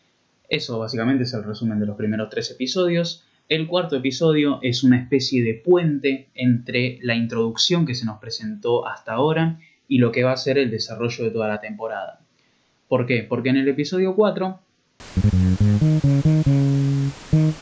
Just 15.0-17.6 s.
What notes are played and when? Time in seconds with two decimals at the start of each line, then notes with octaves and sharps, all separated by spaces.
15.17 F#2
15.24 G#2
15.33 F#2
15.60 G#2
15.81 D#3
16.04 C#3
16.25 D#3
16.46 C#3
17.33 D#3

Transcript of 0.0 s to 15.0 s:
Eso básicamente es el resumen de los primeros tres episodios. El cuarto episodio es una especie de puente entre la introducción que se nos presentó hasta ahora y lo que va a ser el desarrollo de toda la temporada. ¿Por qué? Porque en el episodio 4